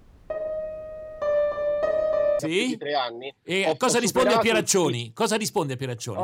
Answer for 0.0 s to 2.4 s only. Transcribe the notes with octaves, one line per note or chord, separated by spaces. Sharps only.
D#5
D5
D5
D#5
D5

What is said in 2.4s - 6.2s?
da più di tre anni. E cosa risponde a Pieraccioni? Cosa risponde a Pieraccioni?